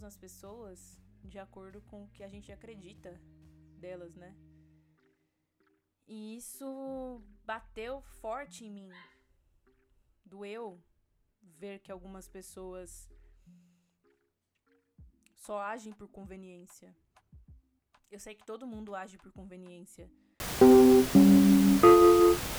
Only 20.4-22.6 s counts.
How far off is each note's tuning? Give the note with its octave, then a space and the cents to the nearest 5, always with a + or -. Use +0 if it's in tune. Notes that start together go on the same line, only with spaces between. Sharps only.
C4 -45 G4 -15
G3 +0 C#4 +0
F4 +0 A4 -5 D#6 +0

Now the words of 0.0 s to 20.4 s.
nas pessoas de acordo com o que a gente acredita delas, né? E isso bateu forte em mim. Doeu ver que algumas pessoas só agem por conveniência. Eu sei que todo mundo age por conveniência,